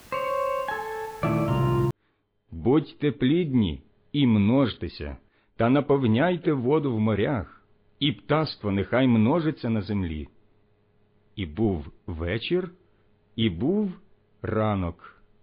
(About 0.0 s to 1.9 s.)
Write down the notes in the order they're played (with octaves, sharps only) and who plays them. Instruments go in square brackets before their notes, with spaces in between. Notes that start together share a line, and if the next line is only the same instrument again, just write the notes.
[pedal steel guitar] C5 C#5
A4 G#5
[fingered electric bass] A#2 D#3 [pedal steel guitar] A3 E4 D5
[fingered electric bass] A1 C3 G3 [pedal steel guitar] F4 A#5 C6